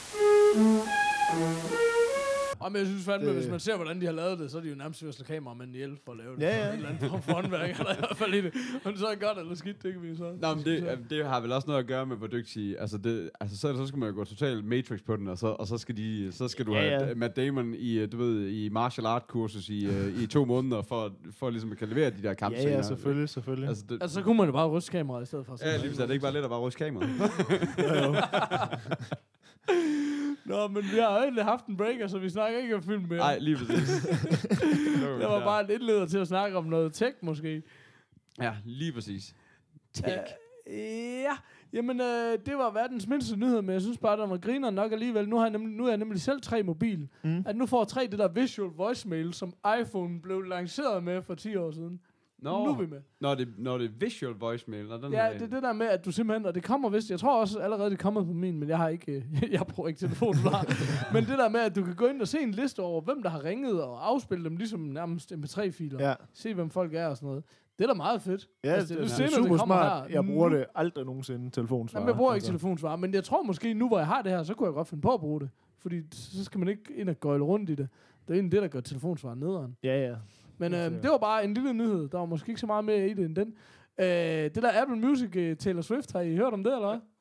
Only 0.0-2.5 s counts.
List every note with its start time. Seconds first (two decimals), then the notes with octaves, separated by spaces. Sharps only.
0.14 G#4
0.57 A3
0.89 G#5
1.32 E3
1.71 A#4
2.12 C#5